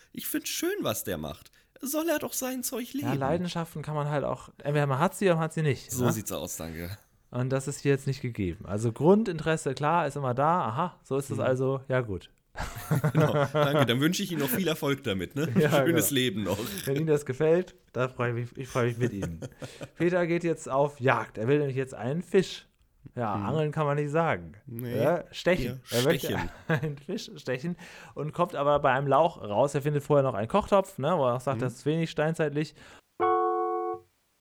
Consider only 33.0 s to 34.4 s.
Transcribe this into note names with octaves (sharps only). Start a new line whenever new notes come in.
F4 A4 F#5 C#6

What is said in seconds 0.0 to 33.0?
Ich find's schön, was der macht. Soll er doch sein Zeug leben. Ja, Leidenschaften kann man halt auch, entweder man hat sie oder man hat sie nicht. so ne? sieht's aus, danke. Und das ist hier jetzt nicht gegeben. Also Grundinteresse, klar, ist immer da. Aha, so Mhm. ist es also. Ja, gut. Genau, danke. Dann wünsche ich Ihnen noch viel Erfolg damit, ne? Ja, Schönes genau. Leben noch. Wenn Ihnen das gefällt, da freue ich mich, ich freue mich mit Ihnen. Peter geht jetzt auf Jagd. Er will nämlich jetzt einen Fisch. Ja, angeln kann man nicht sagen. Nee. Ja, stechen. Ja, er möchte stechen. einen Fisch stechen und kommt aber bei einem Lauch raus. Er findet vorher noch einen Kochtopf, ne, wo er auch sagt, das ist wenig steinzeitlich.